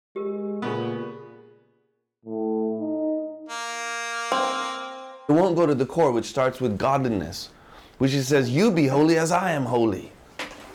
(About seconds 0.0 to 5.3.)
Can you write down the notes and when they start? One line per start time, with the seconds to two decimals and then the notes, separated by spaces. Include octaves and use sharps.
0.16 G#3 G4 A#4
0.62 A#2 C#3 B3
2.25 A2
2.80 D#4
3.49 A#3
4.32 C4